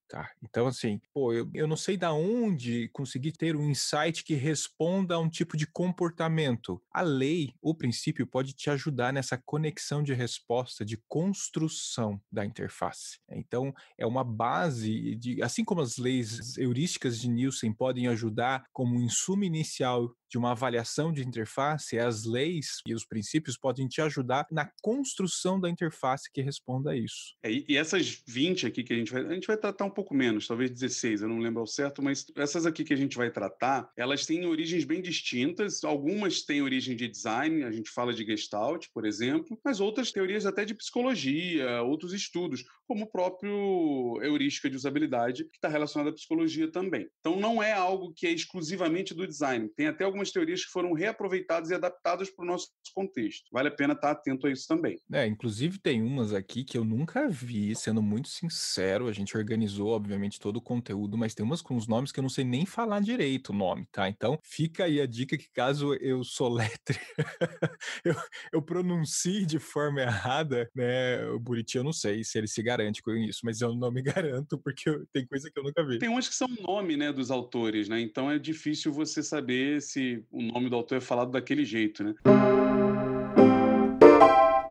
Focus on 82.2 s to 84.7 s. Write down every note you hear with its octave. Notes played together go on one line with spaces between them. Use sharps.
C3 G#3
A2 G3 C4
D4 F4 A4 A#4 C5
E5 G5 C6